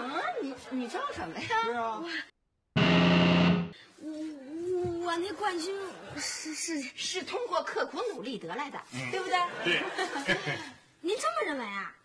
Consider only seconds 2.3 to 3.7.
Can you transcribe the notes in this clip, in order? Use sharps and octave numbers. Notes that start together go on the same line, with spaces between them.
F2 G#3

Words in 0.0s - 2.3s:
啊，你你招什么呀？对啊，